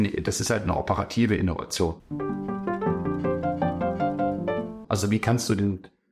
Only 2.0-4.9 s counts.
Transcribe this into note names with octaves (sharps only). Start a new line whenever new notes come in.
D3
G4
G3
G3 G4
G3 F4
A4
F2 G4
D3 G4
F2 G4 C5
D3 C5 F5
F2 D5 G5
G3 C5 F5
D3 C5 F5
G2 C5 F5
F3
A4 D5
A3